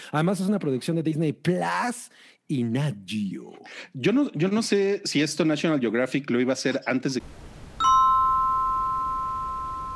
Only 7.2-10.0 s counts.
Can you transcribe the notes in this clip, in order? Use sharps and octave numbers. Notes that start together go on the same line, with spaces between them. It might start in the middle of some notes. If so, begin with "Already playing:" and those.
C6 E6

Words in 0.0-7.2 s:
Además, es una producción de Disney Plus y Nat Geo. Yo no, yo no sé si esto National Geographic lo iba a hacer antes de